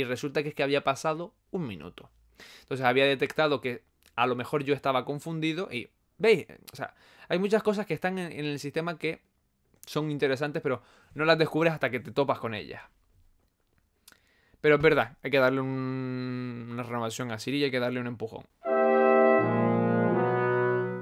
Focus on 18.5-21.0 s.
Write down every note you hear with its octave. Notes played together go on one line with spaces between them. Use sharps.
A#3 D#4 G4 C5 E5
A#2 F3 G#3
B2 F#3 B3